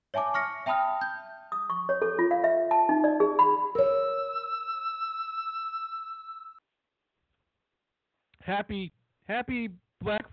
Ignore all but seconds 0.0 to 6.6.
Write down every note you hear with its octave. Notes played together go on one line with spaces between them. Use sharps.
C#5 E5 G#5 A5 D6
C#6 F6 A#6 C#7
E5 G5 A5 B5 D#6 F6
G6
D#6
C#6
C#5
A4
F4
F5
E5
A5
D#4
D5
G#4
B5
A#4 C#5 E6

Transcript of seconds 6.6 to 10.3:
Happy Happy Black